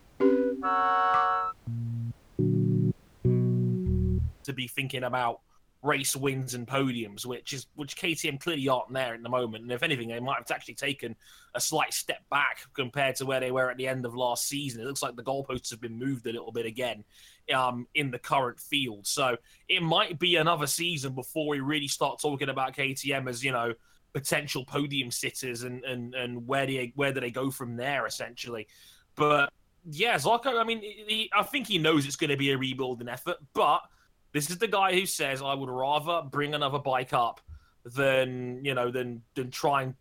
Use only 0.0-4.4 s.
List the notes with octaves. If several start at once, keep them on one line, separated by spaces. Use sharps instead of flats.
C4 C#4 G4 B4
A#4 C#5 F#5 E6
D6
A#2
A#2 D3 F#3
B2 F#3
D#1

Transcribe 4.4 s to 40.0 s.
to be thinking about race wins and podiums, which is which KTM clearly aren't there at the moment. And if anything, they might have actually taken a slight step back compared to where they were at the end of last season. It looks like the goalposts have been moved a little bit again um, in the current field. So it might be another season before we really start talking about KTM as you know potential podium sitters and and and where do they, where do they go from there essentially. But yeah, Zarco. I mean, he, I think he knows it's going to be a rebuilding effort, but this is the guy who says I would rather bring another bike up than you know than than try and